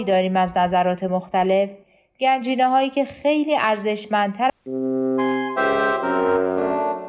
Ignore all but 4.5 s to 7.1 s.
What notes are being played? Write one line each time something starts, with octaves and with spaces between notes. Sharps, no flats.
C3
G#5 C6
C#2 G4 C5 E5
F#2 C4 A#4
A3 D4